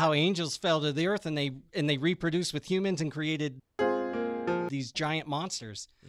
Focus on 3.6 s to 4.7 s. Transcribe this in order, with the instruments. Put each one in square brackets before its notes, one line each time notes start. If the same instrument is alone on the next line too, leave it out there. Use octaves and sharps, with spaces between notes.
[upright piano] G#3 C4 F4 C5 [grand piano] G#4
[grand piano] A#3
F3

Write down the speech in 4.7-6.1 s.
these giant monsters.